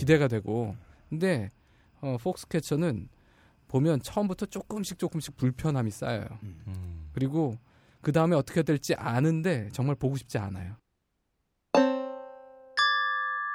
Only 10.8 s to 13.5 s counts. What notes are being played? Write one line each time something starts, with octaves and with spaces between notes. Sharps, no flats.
C4 C#5 A5
D6 G#6 A6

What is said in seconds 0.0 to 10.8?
기대가 되고. 근데 어, 폭스캐쳐는 보면 처음부터 조금씩 조금씩 불편함이 쌓여요. 음. 그리고 그 다음에 어떻게 될지 아는데 정말 보고 싶지 않아요.